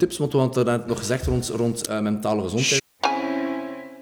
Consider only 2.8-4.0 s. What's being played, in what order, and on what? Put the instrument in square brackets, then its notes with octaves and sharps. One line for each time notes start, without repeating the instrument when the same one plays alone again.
[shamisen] C#3 G#5 [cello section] C4 C#4 E4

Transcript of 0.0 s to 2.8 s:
tips, want we hadden het nog gezegd rond, rond uh, mentale gezondheid.